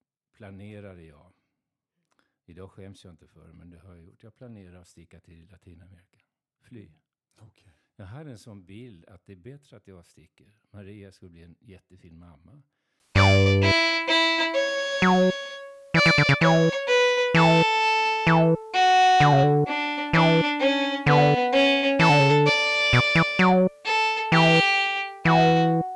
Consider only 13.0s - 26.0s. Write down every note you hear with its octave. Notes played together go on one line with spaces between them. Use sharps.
G2 D5
E4
E4
C#5
F#3
E3 D5
E3
D3
C#3
E3 C#5
B4
E3 A4
E3
F#4
D3
C#3
D3
D4
E3 D4
C#4
D3 B3
C#4
E3 A4
D3
C#3
D3
D5
B2
E3
F#3
A4
E3 G4
E3 F#4